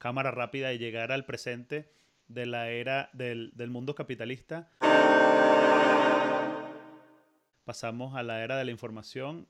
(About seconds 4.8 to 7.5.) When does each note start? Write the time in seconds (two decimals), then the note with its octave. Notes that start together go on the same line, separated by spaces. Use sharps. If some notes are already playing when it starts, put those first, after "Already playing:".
4.83 C3 D#3 A3 D4 D#4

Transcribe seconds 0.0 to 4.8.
cámara rápida y llegar al presente de la era del, del mundo capitalista,